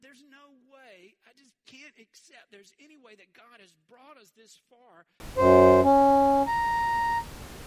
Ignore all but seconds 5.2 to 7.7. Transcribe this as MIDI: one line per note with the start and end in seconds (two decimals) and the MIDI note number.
5.37 5.81 42
5.37 5.81 72
5.84 6.42 61
6.47 7.18 82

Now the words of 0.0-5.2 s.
There's no way. I just can't accept. There's any way that God has brought us this far